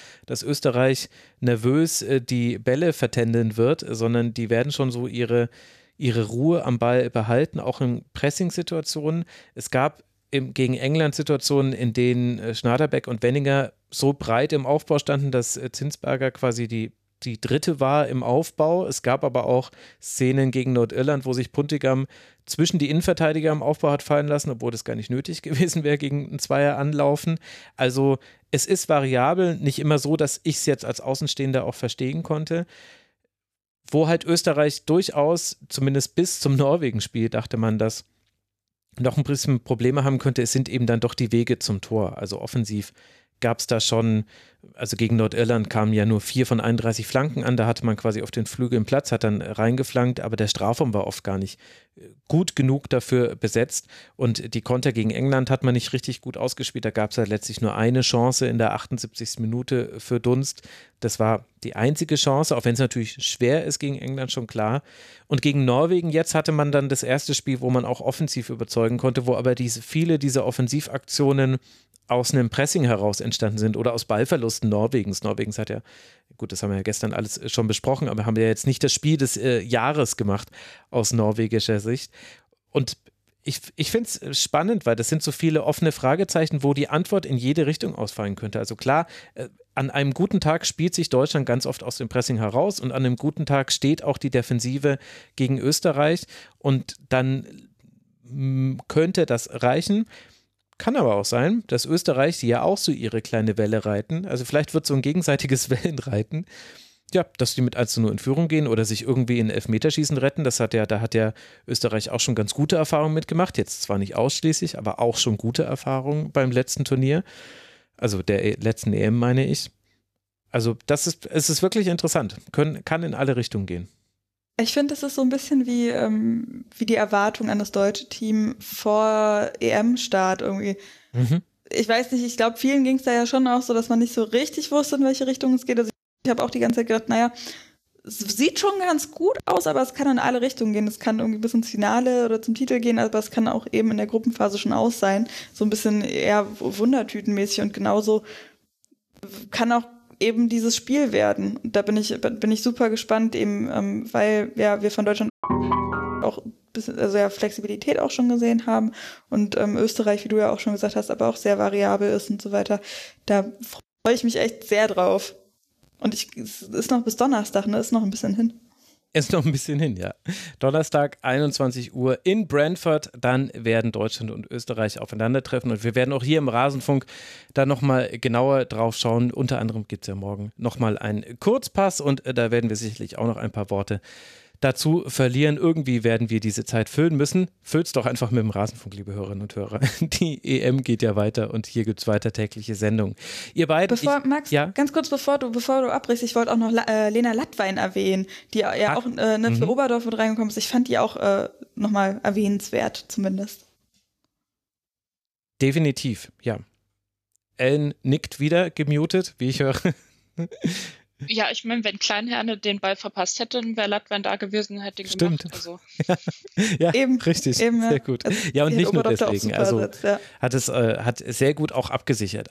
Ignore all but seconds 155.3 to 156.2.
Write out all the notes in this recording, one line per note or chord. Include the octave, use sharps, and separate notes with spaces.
C#6
E2 B2 G3 A#5 C6
B5 C#6
D#6 F6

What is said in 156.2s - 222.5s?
auch bisschen, also ja, Flexibilität auch schon gesehen haben und ähm, Österreich, wie du ja auch schon gesagt hast, aber auch sehr variabel ist und so weiter. Da freue ich mich echt sehr drauf. Und ich, es ist noch bis Donnerstag, ne? Ist noch ein bisschen hin. Ist noch ein bisschen hin, ja. Donnerstag, 21 Uhr in Brentford. Dann werden Deutschland und Österreich aufeinandertreffen. Und wir werden auch hier im Rasenfunk da nochmal genauer drauf schauen. Unter anderem gibt es ja morgen nochmal einen Kurzpass und äh, da werden wir sicherlich auch noch ein paar Worte dazu verlieren. Irgendwie werden wir diese Zeit füllen müssen. Füllt's doch einfach mit dem Rasenfunk, liebe Hörerinnen und Hörer. Die EM geht ja weiter und hier gibt's weiter tägliche Sendungen. Ihr beiden. Bevor, ich, Max, ja? ganz kurz bevor du, bevor du abbrichst, ich wollte auch noch äh, Lena Lattwein erwähnen, die ja Ach, auch äh, ne, für mhm. Oberdorf mit reingekommen ist. Ich fand die auch äh, nochmal erwähnenswert, zumindest. Definitiv, ja. Ellen nickt wieder gemutet, wie ich höre. Ja, ich meine, wenn Kleinherne den Ball verpasst hätte, wäre Latwein da gewesen, hätte ihn Stimmt. gemacht. Also. ja, eben, richtig, eben, sehr gut. Also, ja, und nicht nur deswegen, also setzt, ja. hat es äh, hat sehr gut auch abgesichert.